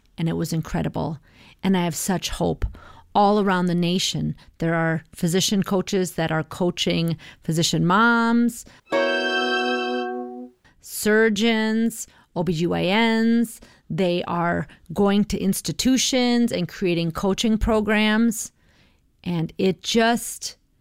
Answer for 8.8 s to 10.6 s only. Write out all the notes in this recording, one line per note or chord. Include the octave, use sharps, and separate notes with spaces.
B3 E4 F#4 A#4 C#5 E6 G6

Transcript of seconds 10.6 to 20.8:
surgeons, OBGYNs. They are going to institutions and creating coaching programs. And it just